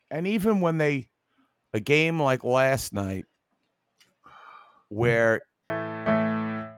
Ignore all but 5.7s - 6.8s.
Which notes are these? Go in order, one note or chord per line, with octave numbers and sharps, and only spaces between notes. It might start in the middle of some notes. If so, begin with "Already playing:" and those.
Already playing: A2 E3 A3
A2 E3 A3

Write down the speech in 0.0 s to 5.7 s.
And even when they, a game like last night, hmm. where